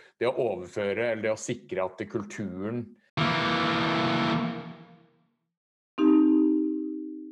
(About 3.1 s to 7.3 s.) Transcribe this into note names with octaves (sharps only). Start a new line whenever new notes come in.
E3 A#3
C4 D#4 G4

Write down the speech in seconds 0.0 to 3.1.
det å overføre eller det å sikre at kulturen